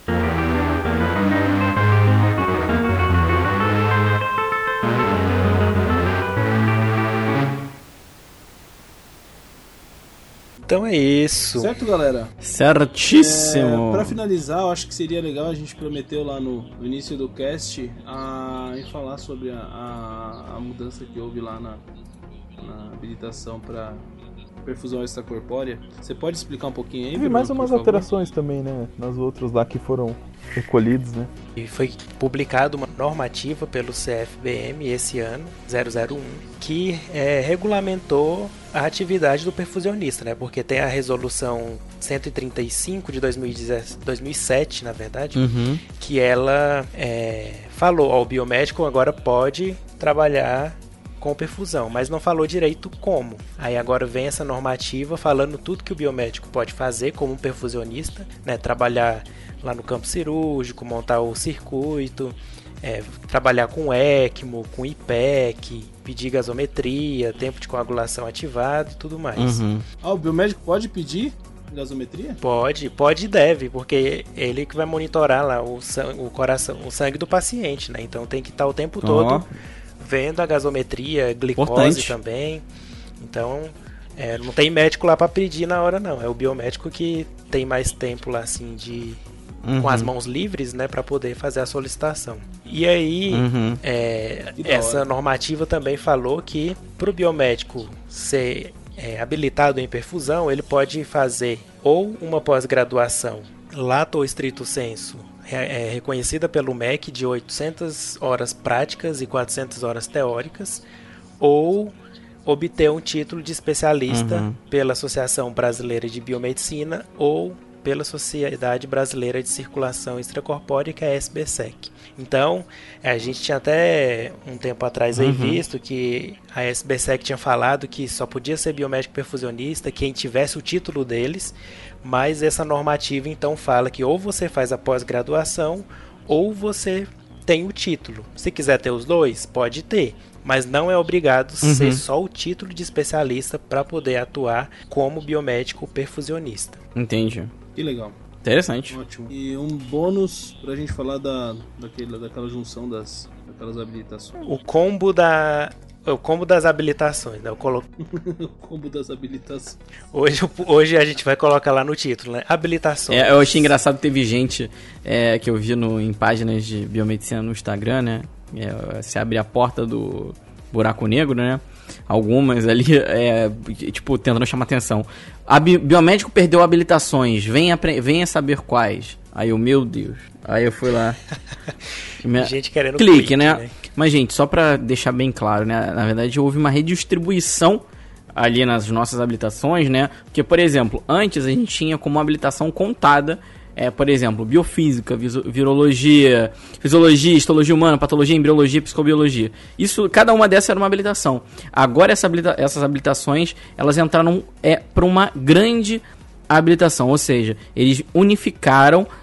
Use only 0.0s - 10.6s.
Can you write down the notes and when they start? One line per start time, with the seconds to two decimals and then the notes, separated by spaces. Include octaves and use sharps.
0.08 F2 A#3
0.23 E2 G4
0.38 G4
0.55 D4
0.70 G4
0.85 E2 A#3
1.00 F2 B4
1.15 G2 D#4
1.31 D#4
1.46 C4
1.61 C5
1.76 G#2 C5
1.92 G4
2.07 C4
2.23 D#4
2.38 F#2 F#4
2.48 F#2
2.54 E2 D#4
2.69 E2 A#3
2.84 F#2 F#4
2.99 F2 F#4
3.09 F2
3.14 F#4
3.20 E2
3.29 F2 F#4
3.45 G2 F#4
3.60 G#2 A4
3.76 A4
3.91 C5
4.07 C5
4.21 C5
4.38 A4
4.52 A4
4.67 C5
4.83 A#2 G#3
4.94 B2
4.99 G2 A4
5.13 F#2 G#3
5.29 B3
5.45 G#3
5.60 G#3
5.75 F#2 G#3
5.85 E2
5.90 A4
5.96 F2
6.06 F#2 G4
6.22 B4
6.37 A2 C#4
6.52 G4
6.68 G4
6.82 G4
6.98 G4
7.13 G4
7.28 C#4
7.35 C#3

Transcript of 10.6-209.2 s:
Então é isso. Certo, galera? Certíssimo. É, para finalizar, eu acho que seria legal, a gente prometeu lá no, no início do cast a, em falar sobre a, a, a mudança que houve lá na, na habilitação para perfusão extracorpórea. Você pode explicar um pouquinho aí? Teve mais umas alterações também, né? Nas outras lá que foram recolhidos, né? E foi publicada uma normativa pelo CFBM esse ano, 001, que é, regulamentou a atividade do perfusionista, né? Porque tem a resolução 135 de 2007, na verdade, uhum. que ela é, falou, ó, o biomédico agora pode trabalhar com perfusão, mas não falou direito como. Aí agora vem essa normativa falando tudo que o biomédico pode fazer como um perfusionista, né? Trabalhar lá no campo cirúrgico, montar o circuito, é, trabalhar com ECMO, com IPEC, pedir gasometria, tempo de coagulação ativado e tudo mais. Uhum. Ah, o biomédico pode pedir gasometria? Pode, pode e deve, porque ele que vai monitorar lá o, sangue, o coração, o sangue do paciente, né? Então tem que estar o tempo todo vendo a gasometria, glicose Importante. também. Então, é, não tem médico lá para pedir na hora não, é o biomédico que tem mais tempo lá assim de uhum. com as mãos livres, né, para poder fazer a solicitação. E aí, uhum. é, essa normativa também falou que para o biomédico ser é, habilitado em perfusão, ele pode fazer ou uma pós-graduação lato ou estrito senso é, reconhecida pelo MEC de 800 horas práticas e 400 horas teóricas, ou obter um título de especialista uhum. pela Associação Brasileira de Biomedicina ou pela Sociedade Brasileira de Circulação Extracorpórea, que é a SBSEC. Então, a gente tinha até um tempo atrás aí uhum. visto que a SBSEC tinha falado que só podia ser biomédico perfusionista quem tivesse o título deles, mas essa normativa então fala que ou você faz a pós-graduação ou você tem o título. Se quiser ter os dois, pode ter, mas não é obrigado uhum. ser só o título de especialista para poder atuar como biomédico perfusionista. Entendi. Que legal. Interessante. Ótimo. E um bônus pra gente falar da, daquele, daquela junção das daquelas habilitações. O combo da. O combo das habilitações, né? Eu colo... o combo das habilitações. Hoje, hoje a gente vai colocar lá no título, né? Habilitações. É, eu achei engraçado, teve gente é, que eu vi no, em páginas de biomedicina no Instagram, né? É, se abrir a porta do buraco negro, né? algumas ali, é, tipo, tentando chamar atenção. A bi biomédico perdeu habilitações, venha, venha saber quais. Aí eu, meu Deus. Aí eu fui lá. Minha... Gente querendo clique, clique né? né? Mas, gente, só pra deixar bem claro, né? Na verdade, houve uma redistribuição ali nas nossas habilitações, né? Porque, por exemplo, antes a gente tinha como habilitação contada é, por exemplo, biofísica, virologia, fisiologia, histologia humana, patologia, embriologia, psicobiologia. Isso, cada uma dessas era uma habilitação. Agora essa habilita essas habilitações, elas entraram é, para uma grande habilitação, ou seja, eles unificaram